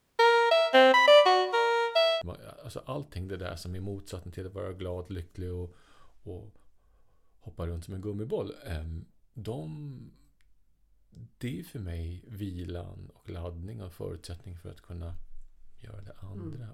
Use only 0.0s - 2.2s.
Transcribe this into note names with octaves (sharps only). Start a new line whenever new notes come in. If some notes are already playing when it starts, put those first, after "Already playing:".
A#4
E5
C4
B5
D5
F#4
A#4
E5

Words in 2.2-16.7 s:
Man, alltså allting det där som är motsatsen till att vara glad, lycklig och, och hoppa runt som en gummiboll. ehm, de, det är för mig vilan och laddning och förutsättning för att kunna göra det andra.